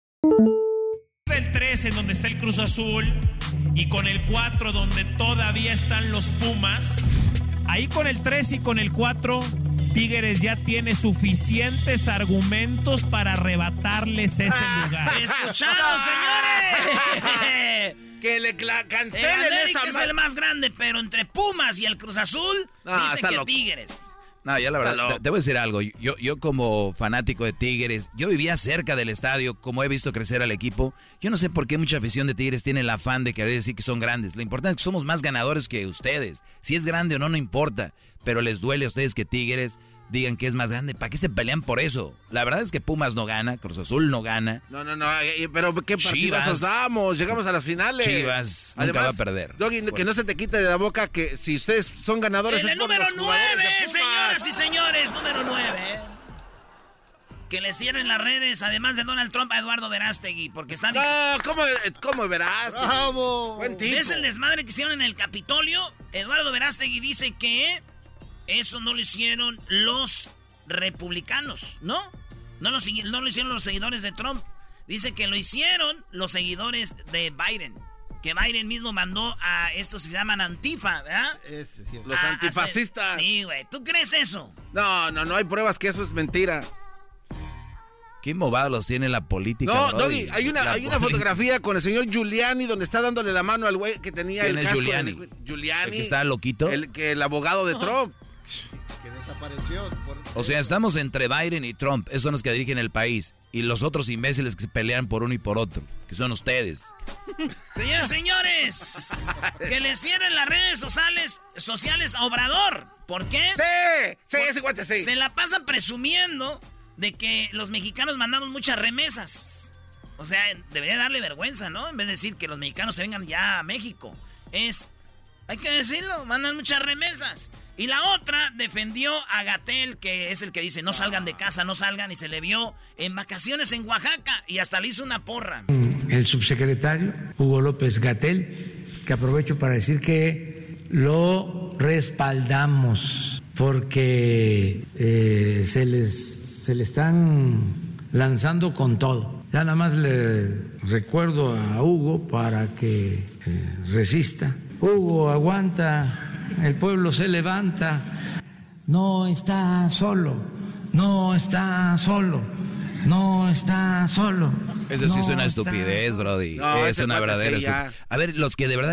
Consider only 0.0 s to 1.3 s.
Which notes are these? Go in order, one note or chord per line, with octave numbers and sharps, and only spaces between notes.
D#4
A4
A3
A4